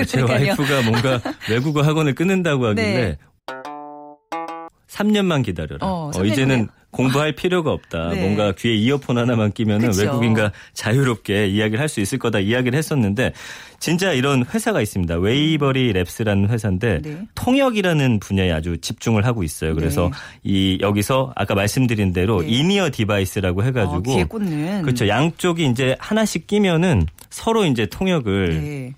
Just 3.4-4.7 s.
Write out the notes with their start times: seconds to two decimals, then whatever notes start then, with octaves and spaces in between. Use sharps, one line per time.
3.48 C3
3.65 D3
4.32 E3
4.48 E3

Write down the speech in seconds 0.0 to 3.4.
제 네. 와이프가 뭔가 외국어 학원을 끊는다고 하길래 네.